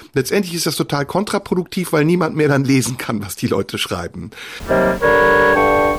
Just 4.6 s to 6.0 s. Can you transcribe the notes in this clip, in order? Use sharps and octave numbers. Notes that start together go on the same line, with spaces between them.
C3 D#3 F#3 G3 A#3
D3 G3 A#4 B4 C#5
G2 D3 D4 G5 C#6